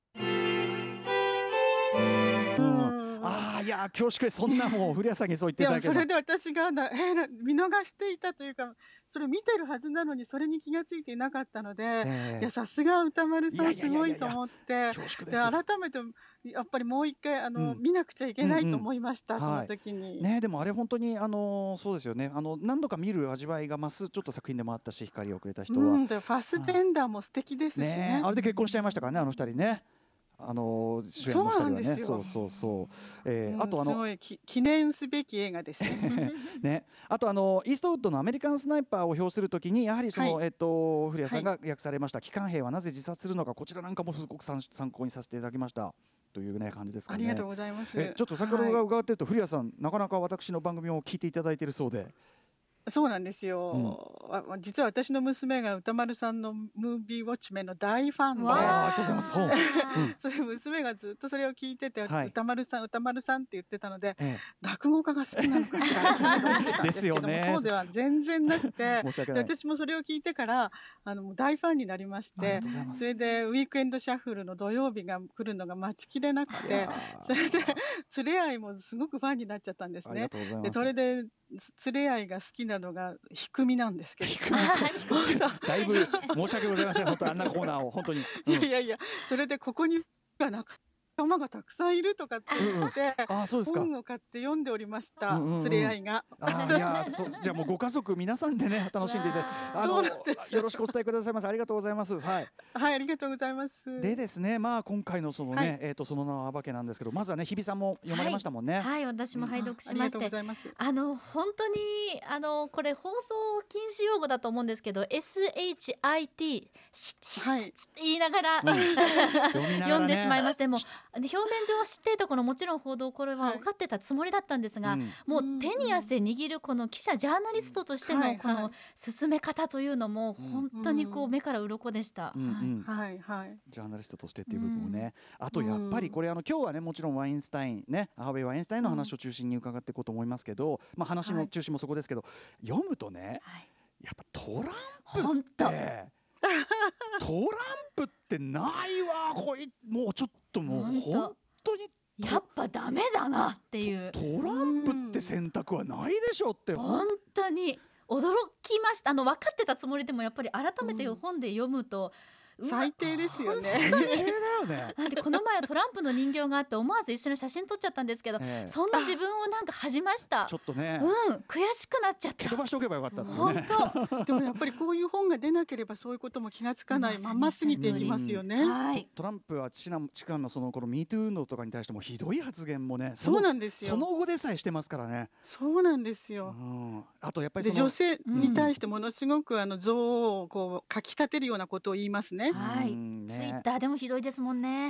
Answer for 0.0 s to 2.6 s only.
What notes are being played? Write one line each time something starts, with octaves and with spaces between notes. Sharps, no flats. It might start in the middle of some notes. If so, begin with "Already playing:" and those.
B2 G3 F4 A4
G4 B4
A4 C5
A2 G3 B4 D5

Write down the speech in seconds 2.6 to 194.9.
ああいや恐縮そんなもう古谷さんにそう言っていいただけそれで私がな、えーな見逃していたというかそれ見てるはずなのにそれに気がついていなかったので、ええ。いやさすが歌丸さんすごいと思って。恐縮で改めてやっぱりもう一回あの、うん。見なくちゃいけないと思いました、うんその時に。ね、でもあれ本当にあのそうですよね。あの何度か見る味わいが増すちょっと作品でもあったし光をくれた人は、うん、でファスベンダーも素敵ですしね。ねあれで結婚しちゃいましたからねあの二人ねあの主演の二人はね。そうそうそうえーうんあとあのすごいき記念すべき映画です。ね。ね、あとあのイーストウッドのアメリカンスナイパーを表するときにやはりその、はい。えっと古谷さんが訳されました、機関兵はなぜ自殺するのかこちらなんかもすごく参参考にさせていただきました。というね感じですかね。ありがとうございます。えちょっと先ほどがはい。伺ってると、古谷さんなかなか私の番組を聞いていただいているそうで、そうなんですよ、あ実は私の娘が歌丸さんのムービーウォッチメンの大ファンで。わあありがとうございます。それ娘がずっとそれを聞いてて、はい。歌丸さん歌丸さんって言ってたのでえ落語家が好きなのかしら。って思ってたんですよね。そうでは全然なくて。申し訳ない。で私もそれを聞いてからあの大ファンになりましてそれでウィークエンドシャッフルの土曜日が来るのが待ちきれなくてそれで連れ合いもすごくファンになっちゃったんですありがね。とうございま。ですそれでつ連れ合いが好きなのが低みなんですけれどもだいぶ申し訳ございません、本当にあんなコーナーを。本当に。いやいやいや、それでここには仲間がたくさんいるとかって言って、ああそうですか。本を買って読んでおりました、うんうんうん。連れ合いが。あーいやそうじゃあもうご家族皆さんでね楽しんでいただよろしくお伝えくださいませありがとうございます。はい。はい、ありがとうございます。でですねまあ今回のそのね、はい。えっ、とその名は暴けなんですけどまずはね日比さんも読まれましたもんね、はい、私も拝読しましありがとうごてざいます。あの本当に あのこれ放送禁止用語だと思うんですけど SHIT ししはい。言いながら、 読みながら読んでしまいまししてもう表面上は知っていたこのもちろん報道これは分かってたつもりだったんですが、うん。もう手に汗握るこの記者ジャーナリストとしてはいはい。のこの進め方というのも本当にこう目から鱗でした。うんうん。はい。はい。ジャーナリストとしてっていう部分をね、あとやっぱりこれあの今日はねもちろんワインスタインねハーベイ・ワインスタインの話を中心に伺っていこうと思いますけど、まあ話の中心もそこですけど、読むとねはい。やっぱトラン本当。プトランプってないわこいもうちょっともう本当。にやっぱダメだなっていう。トランプって選択はないでしょって。本当に。驚きました。あの分かってたつもりでもやっぱり改めて本で読むと、うわ最低ですよね。最低だよね。なんでこの前トランプの人形があって思わず一緒に写真撮っちゃったんですけど、ええそんな自分をなんか恥じましたちょっとね、うん悔しくなっちゃった蹴飛ばしておけばよかったっていう本ね。当でもやっぱりこういう本が出なければそういうことも気がつかないまま過ぎていきますよね。はいトランプはチナチカのそのこのミートゥー運動とかに対してもひどい発言もね、のそうなんですよその後でさえしてますからね。そうなんですうよ。ん、あとやっぱり女性に対してものすごくあの憎悪をこうかき立てるようなことを言いますね。はい、うんね。ツイッターでもひどいですもんね。